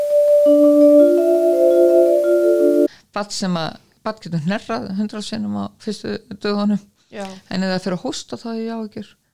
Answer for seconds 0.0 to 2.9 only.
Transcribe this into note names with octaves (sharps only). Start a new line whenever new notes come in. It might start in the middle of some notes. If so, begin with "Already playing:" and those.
Already playing: D5
D5
D5
D4
D4
D5
F4
E5
E5
C5
F4
E5
D5
F4
A4
D4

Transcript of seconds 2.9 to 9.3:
bat sem að, bat getur hnerrað hundra sinnum á fyrstu dögunum. Já, en það fyrir að hósta þá er ég áhyggjur.